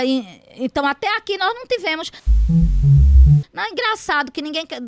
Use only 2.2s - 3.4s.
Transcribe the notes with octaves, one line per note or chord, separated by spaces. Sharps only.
G#1
E3
F#1
C#3
C#2
C2
D3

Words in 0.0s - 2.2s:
E, então, até aqui nós não tivemos.